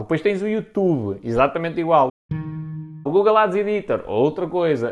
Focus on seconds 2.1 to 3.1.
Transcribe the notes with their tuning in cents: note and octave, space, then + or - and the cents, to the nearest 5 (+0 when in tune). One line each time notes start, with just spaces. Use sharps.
D#3 +10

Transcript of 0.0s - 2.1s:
Depois tens o YouTube, exatamente igual.